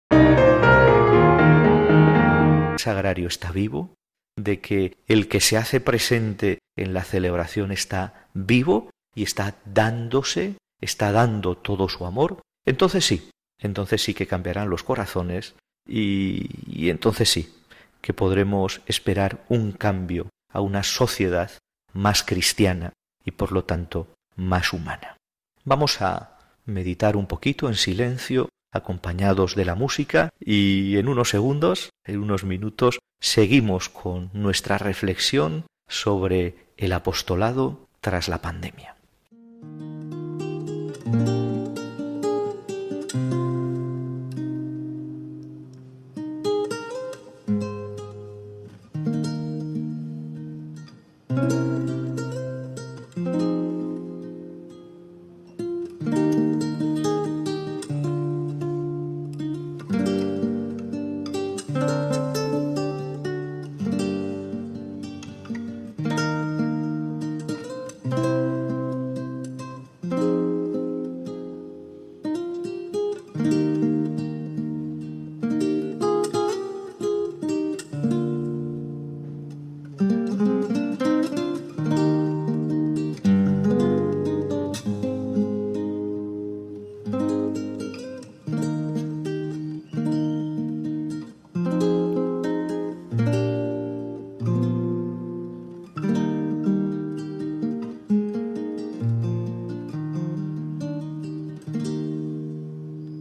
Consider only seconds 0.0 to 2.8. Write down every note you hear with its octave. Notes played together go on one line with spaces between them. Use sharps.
C2 D#4
A#2 C5
C2 A#4
A#2 G#4
G#4
D#2 F4
D#3 A#3
D#2 G#3
D#3
G#3
F2 A#3
D#3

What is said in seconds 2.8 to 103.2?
sagrario está vivo, de que el que se hace presente en la celebración está vivo y está dándose, está dando todo su amor, entonces sí, entonces sí que cambiarán los corazones y, y entonces sí, que podremos esperar un cambio a una sociedad más cristiana y por lo tanto más humana. Vamos a meditar un poquito en silencio, acompañados de la música, y en unos segundos, en unos minutos, seguimos con nuestra reflexión sobre el apostolado tras la pandemia.